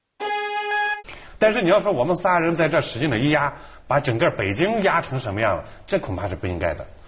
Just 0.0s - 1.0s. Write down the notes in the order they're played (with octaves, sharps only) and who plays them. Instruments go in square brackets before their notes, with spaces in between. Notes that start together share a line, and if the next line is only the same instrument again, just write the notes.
[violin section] G#4
[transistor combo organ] G#5